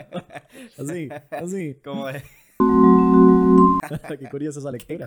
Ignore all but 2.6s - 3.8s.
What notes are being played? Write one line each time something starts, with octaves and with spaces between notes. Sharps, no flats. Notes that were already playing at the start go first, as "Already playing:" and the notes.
Already playing: A3 C4 F#4 C6
F#3
F#3
C4
F#4
F#3
F#3
C#4 C6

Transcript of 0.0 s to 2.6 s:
Así, así. como de,